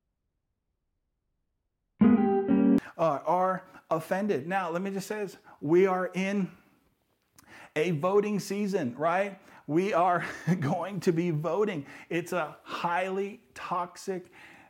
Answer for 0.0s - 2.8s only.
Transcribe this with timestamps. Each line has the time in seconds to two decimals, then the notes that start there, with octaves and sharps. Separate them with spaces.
2.01 G#3 A#3 B3 G#4
2.18 G4 G5
2.48 G3 A#3 C#4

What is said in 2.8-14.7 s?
uh, are offended. Now, let me just say this we are in a voting season, right? We are going to be voting. It's a highly toxic